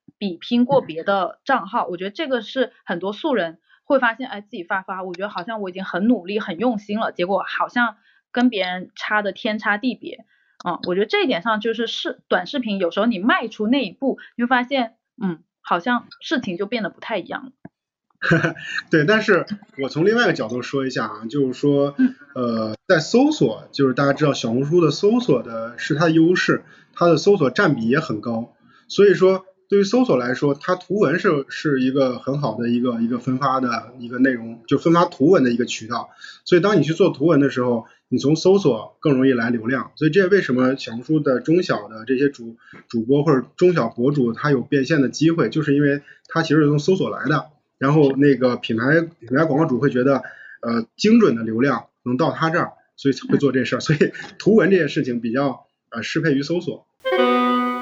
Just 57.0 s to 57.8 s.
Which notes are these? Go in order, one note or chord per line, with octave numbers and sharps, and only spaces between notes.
C5
F#4
B3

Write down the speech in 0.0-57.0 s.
比拼过别的账号，我觉得这个是很多素人会发现，哎，自己发发，我觉得好像我已经很努力、很用心了，结果好像跟别人差的天差地别。嗯，我觉得这一点上就是视短视频，有时候你迈出那一步，你会发现，嗯，好像事情就变得不太一样了。对，但是我从另外一个角度说一下啊，就是说，呃，在搜索，就是大家知道小红书的搜索的是它的优势，它的搜索占比也很高，所以说。对于搜索来说，它图文是是一个很好的一个一个分发的一个内容，就分发图文的一个渠道。所以当你去做图文的时候，你从搜索更容易来流量。所以这为什么小红书的中小的这些主主播或者中小博主他有变现的机会，就是因为他其实是从搜索来的。然后那个品牌品牌广告主会觉得，呃，精准的流量能到他这儿，所以才会做这事儿。所以图文这件事情比较呃适配于搜索。